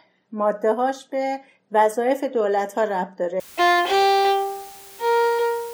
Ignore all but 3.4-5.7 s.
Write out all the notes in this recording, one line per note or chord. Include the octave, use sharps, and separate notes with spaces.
F4
G4
A#4